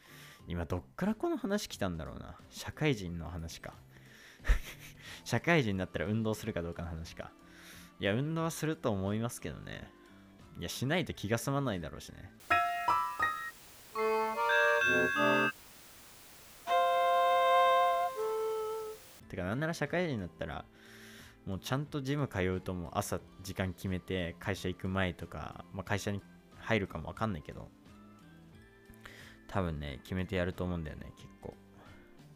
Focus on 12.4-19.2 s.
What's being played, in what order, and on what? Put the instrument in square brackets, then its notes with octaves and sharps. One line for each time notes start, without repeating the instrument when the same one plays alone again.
[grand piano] F5 E6 G#6 A#6 D#7
B5 D6 E6
D#6 A#6
[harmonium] A3 A4 [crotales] C#6 C7
[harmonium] A#4 D5
[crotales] G6 G#6 E7
[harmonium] F2 B2 [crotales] F6 G6 E7
[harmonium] C3 A3 D4 [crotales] D#6
[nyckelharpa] C5 [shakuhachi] F5
[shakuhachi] A4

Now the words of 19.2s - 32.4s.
てかなんなら社会人になったらもうちゃんとジム通うともう朝時間決めて会社行く前とか、まあ、会社に入るかもわかんないけど多分ね決めてやると思うんだよね結構。